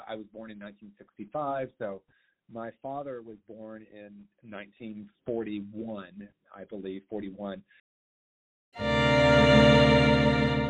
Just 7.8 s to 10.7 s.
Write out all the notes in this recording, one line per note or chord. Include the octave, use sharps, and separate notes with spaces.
D2 C3 A#4 D5 F5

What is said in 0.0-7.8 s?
I was born in 1965, so my father was born in 1941, I believe, 41.